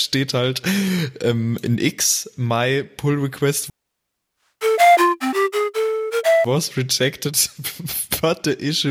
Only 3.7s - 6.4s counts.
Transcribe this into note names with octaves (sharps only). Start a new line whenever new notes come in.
A4
F5
F4
C4
G4
G#4
A4
A#4
E5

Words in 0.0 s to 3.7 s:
steht halt ähm, in X, my pull request